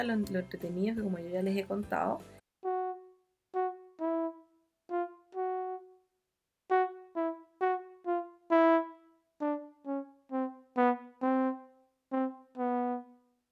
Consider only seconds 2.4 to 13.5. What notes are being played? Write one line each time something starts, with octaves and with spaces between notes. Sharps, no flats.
F#4
F#4
E4
F4
F#4
F#4
E4
F#4
F4
E4
D4
C#4
C4
B3
C4
C4
B3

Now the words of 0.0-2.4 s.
lo, entretenido que como yo ya les he contado,